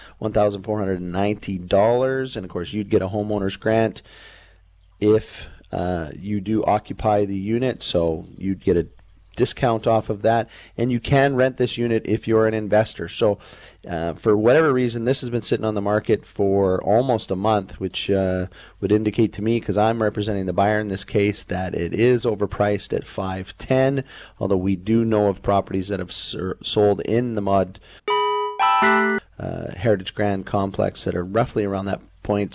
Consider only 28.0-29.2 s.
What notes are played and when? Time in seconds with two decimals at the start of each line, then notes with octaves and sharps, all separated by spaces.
28.08 G#4 B5
28.59 G5 A5 B5 E6
28.82 A3 G4 F#6 B6